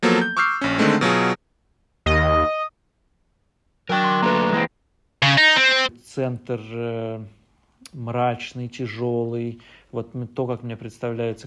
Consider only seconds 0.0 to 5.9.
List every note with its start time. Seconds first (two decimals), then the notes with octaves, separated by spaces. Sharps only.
0.03 F3 F#3 A#3 B3 A4
0.21 G6
0.37 C#6 D6 E6 F6 G6 C7
0.61 A#1 C#4
0.78 D3 D#3 G#3 A3 C4
1.01 B2 F#3 F4 G#4
2.06 D#2 D#5
3.89 F#3 D4 A#4 G5
4.04 C6 D6
4.22 D3 A3 A#3 B4 A#5
4.53 E3 G#3 A#3 C4 E4
5.23 C#3
5.38 D#4
5.56 C4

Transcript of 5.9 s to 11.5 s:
центр э, мрачный, тяжелый. Вот то, как мне представляются